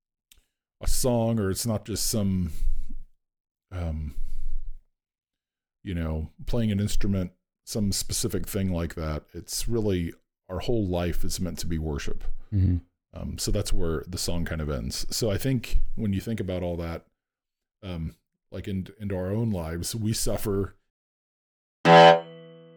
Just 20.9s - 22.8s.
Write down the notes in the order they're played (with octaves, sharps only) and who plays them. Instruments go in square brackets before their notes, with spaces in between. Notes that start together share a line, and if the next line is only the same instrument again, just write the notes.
[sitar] E2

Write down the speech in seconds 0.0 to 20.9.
a song or it's not just some um you know playing an instrument some specific thing like that. It's really our whole life is meant to be worship. Hmm um so that's where the song kind of ends. So i think when you think about all that um like in into our own lives we suffer